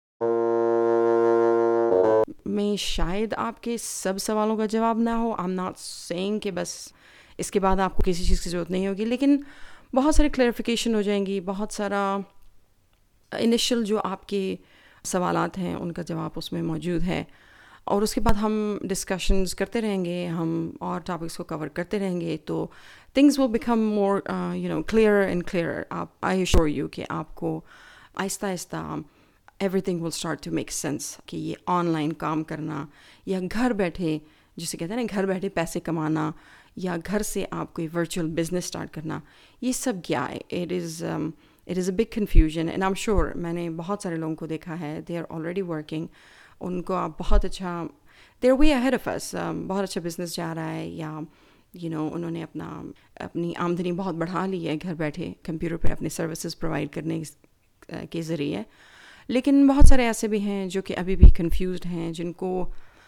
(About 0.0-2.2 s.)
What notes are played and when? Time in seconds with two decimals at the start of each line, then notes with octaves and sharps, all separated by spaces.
0.21 A#2
1.91 F#2
2.03 A2